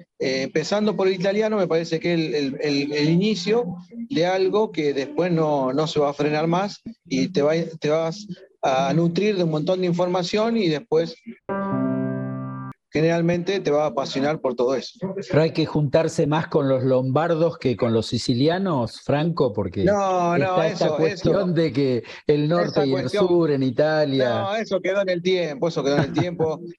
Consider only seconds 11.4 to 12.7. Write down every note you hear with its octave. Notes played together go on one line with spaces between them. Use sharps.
G3
C3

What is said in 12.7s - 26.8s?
generalmente te va a apasionar por todo eso. Pero hay que juntarse más con los lombardos que con los sicilianos, Franco, porque no, no, está esta cuestión de que el norte y el sur en Italia. No, eso quedó en el tiempo, eso quedó en el tiempo.